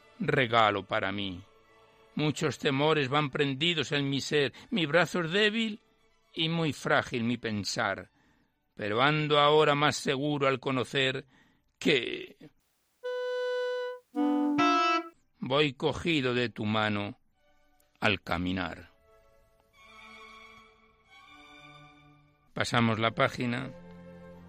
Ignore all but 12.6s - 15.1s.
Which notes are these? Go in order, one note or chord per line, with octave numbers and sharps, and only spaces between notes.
B4
B3 D4
E4 F4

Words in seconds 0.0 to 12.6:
regalo para mí. Muchos temores van prendidos en mi ser, mi brazo es débil y muy frágil mi pensar, pero ando ahora más seguro al conocer que